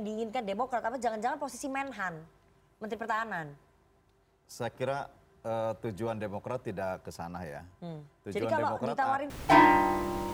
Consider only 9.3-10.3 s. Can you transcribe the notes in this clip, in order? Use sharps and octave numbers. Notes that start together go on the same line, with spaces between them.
G2 D#4 F4 E5 G5 A5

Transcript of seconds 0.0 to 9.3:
diinginkan Demokrat? Apa jangan-jangan posisi Menhan, Menteri Pertahanan? Saya kira eh, tujuan Demokrat tidak ke sana ya. Hmm. Tujuan Jadi kalau Demokrat ditawarin